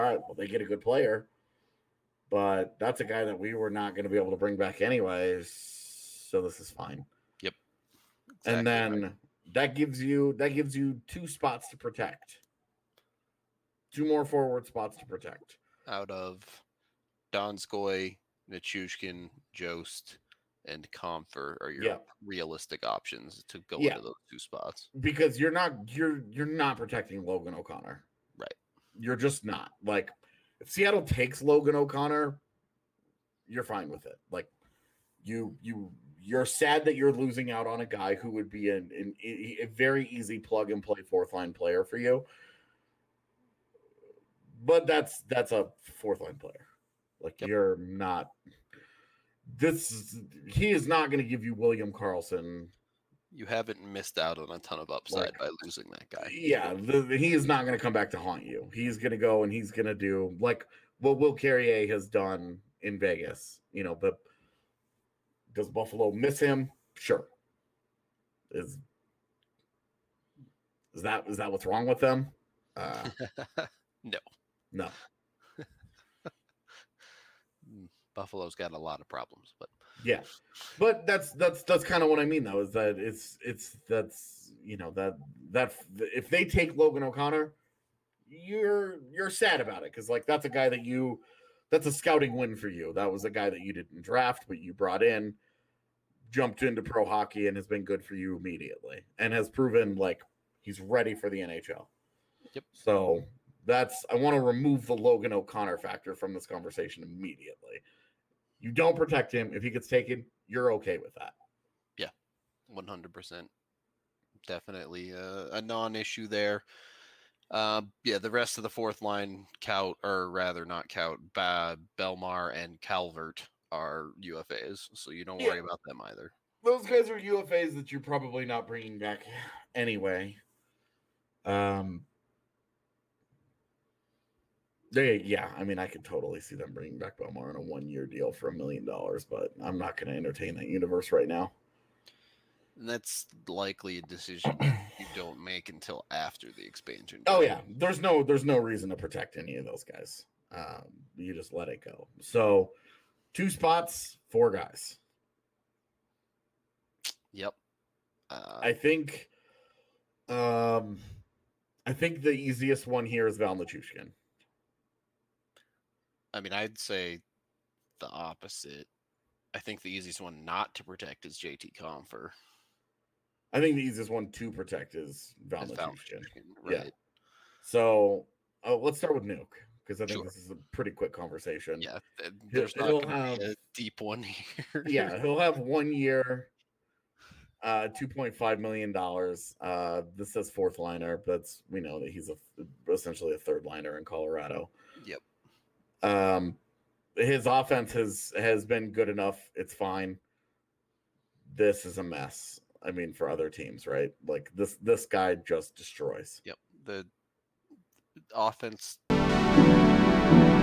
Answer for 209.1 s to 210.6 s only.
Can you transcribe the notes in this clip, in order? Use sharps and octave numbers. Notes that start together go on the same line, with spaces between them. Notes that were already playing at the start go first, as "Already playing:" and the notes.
Already playing: E2 D3 F#3 G3 A3 B3
F#4
E2 D3 F#3 B3 E4
E2 D3 F#3 B3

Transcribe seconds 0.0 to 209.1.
right, well, they get a good player, but that's a guy that we were not going to be able to bring back anyways. So this is fine. exactly and then right. that gives you that gives you two spots to protect. Two more forward spots to protect. out of Donskoy, Nichushkin, Jost, and Compher are your Yeah. realistic options to go Yeah. into those two spots. because you're not you're you're not protecting Logan O'Connor. Right. You're just not. Like if Seattle takes Logan O'Connor, you're fine with it. Like you you you're sad that you're losing out on a guy who would be an, an a very easy plug and play fourth line player for you. But that's that's a fourth line player. Like Yep. you're not this is- he is not going to give you William Karlsson You haven't missed out on a ton of upside Like- by losing that guy. Yeah, the, the- he is not going to come back to haunt you. He's going to go and he's going to do like what Will Carrier has done in Vegas. You know, but does Buffalo miss him? Sure. Is is that is that what's wrong with them? Uh, No. no. Buffalo's got a lot of problems, but Yeah, but that's that's that's kind of what I mean though. Is that it's it's that's you know that that if they take Logan O'Connor, you're you're sad about it because like that's a guy that you that's a scouting win for you. That was a guy that you didn't draft, but you brought in, jumped into pro hockey, and has been good for you immediately, and has proven like he's ready for the NHL. Yep. So that's I want to remove the Logan O'Connor factor from this conversation immediately. You don't protect him. If he gets taken, you're okay with that. Yeah, 100% definitely a, a non-issue there. Uh, yeah, the rest of the fourth line, Kaut, or rather not Kaut, ba- Bellemare and Calvert are UFAs, so you don't Yeah. worry about them either. Those guys are UFAs that you're probably not bringing back anyway. Um, they, yeah, I mean, I could totally see them bringing back Bellemare on a one-year deal for a million dollars, but I'm not going to entertain that universe right now. That's likely a decision you don't make until after the expansion. Oh yeah, there's no there's no reason to protect any of those guys. Um, you just let it go. So, two spots, four guys. Yep. Uh, I think, um, I think the easiest one here is Val Nichushkin. I mean, I'd say the opposite. I think the easiest one not to protect is JT Compher. I think the easiest one to protect is Val as Val Nichushkin. Nichushkin, Yeah. So, uh, let's start with Nuke because I think Sure. this is a pretty quick conversation. Yeah. th- There's not he'll be have- a deep one here. yeah, he'll have one year, uh, two point five million dollars. Uh, this says fourth liner, but that's we know that he's a essentially a third liner in Colorado. Yep. Um, his offense has has been good enough. It's fine. This is a mess. I mean, for other teams, right? Like this this guy just destroys. Yep. The offense